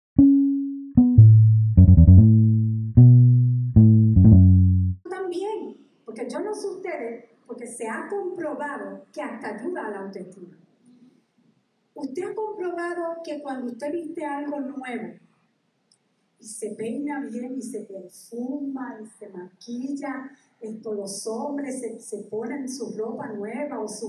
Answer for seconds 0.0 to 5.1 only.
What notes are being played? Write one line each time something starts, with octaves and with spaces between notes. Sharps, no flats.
C#4
B3
A2
F#2
F#2
E2
F#2
A2
B2
A2
F#2
A2
F#2